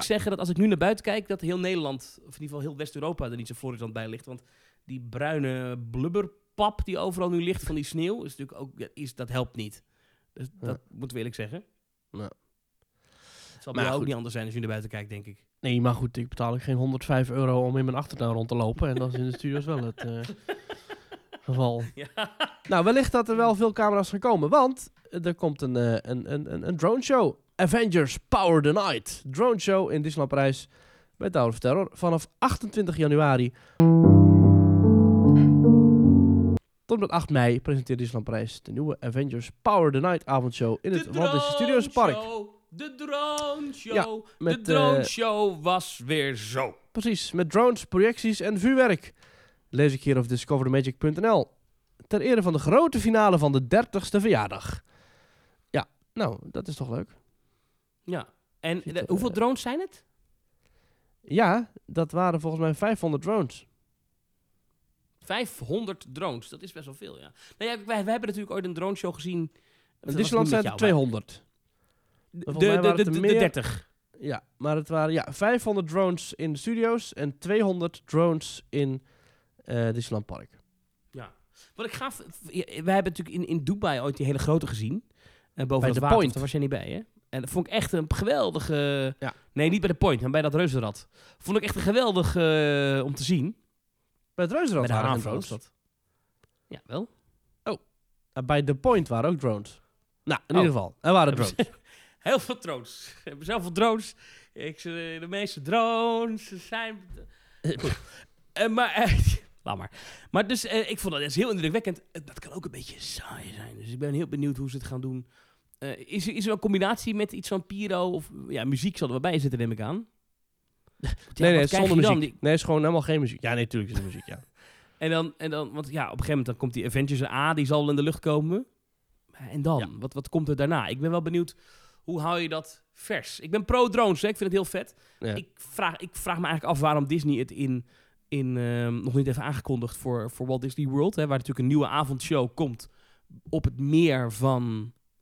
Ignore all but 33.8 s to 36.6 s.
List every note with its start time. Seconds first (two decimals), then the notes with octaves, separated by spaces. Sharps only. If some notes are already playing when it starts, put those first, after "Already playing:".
Already playing: E3
34.03 G2
34.43 G2
34.83 A3
35.24 D3
35.64 A#3
36.04 F#2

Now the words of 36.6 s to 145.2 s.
tot en met 8 mei presenteert Disneyland Parijs de nieuwe Avengers Power the Night avondshow in het Walt Disney Studios Park. Show, de drone show. Ja, de met, drone eh, show was weer zo. Precies, met drones, projecties en vuurwerk. Lees ik hier op discoverthemagic.nl. Ter ere van de grote finale van de 30ste verjaardag. Ja, nou, dat is toch leuk. Ja. En de- hoeveel eh, drones zijn het? Ja, dat waren volgens mij 500 drones. 500 drones, dat is best wel veel, ja. Nou ja, wij, wij hebben natuurlijk ooit een drone show gezien. In Disneyland zijn er jou, 200. maar- Volgens mij De, de, de, de, er de meer. 30. Ja, maar het waren ja, 500 drones in de studio's en 200 drones in eh Disneyland Park. Wat ik gaaf... ja, Wij hebben natuurlijk in, in Dubai ooit die hele grote gezien. eh, boven Bij The water. Point. Daar was jij niet bij, hè? En dat vond ik echt een geweldige... Ja. Nee, niet bij de Point, maar bij dat reuzenrad. Vond ik echt een geweldig eh, om te zien. Bij het Reuzenrad bij de waren drones. Ja, wel. Ah, bij The Point waren ook drones. Nou, in Oh. ieder geval, er waren drones. Heel veel drones. We hebben zoveel drones. Ik, de meeste drones zijn... Eh, maar... laat maar. Maar dus, eh, ik vond dat is heel indrukwekkend. Dat kan ook een beetje saai zijn. Dus ik ben heel benieuwd hoe ze het gaan doen. Eh, is, er- is er een combinatie met iets van pyro of... Ja, muziek zal er wel bij zitten, neem ik aan. Ja, nee, nee, zonder muziek. Die- Nee, is gewoon helemaal geen muziek. Ja, nee, natuurlijk is er muziek, ja. En dan, en dan, want ja, op een gegeven moment dan komt die Avengers A, die zal wel in de lucht komen. En dan, Ja. wat, wat komt er daarna? Ik ben wel benieuwd, hoe hou je dat vers? Ik ben pro-drones, ik vind het heel vet. ja. Ik, vraag, ik vraag me eigenlijk af waarom Disney het in, in ehm, nog niet heeft aangekondigd voor, voor Walt Disney World. Hè, waar natuurlijk een nieuwe avondshow komt op het meer van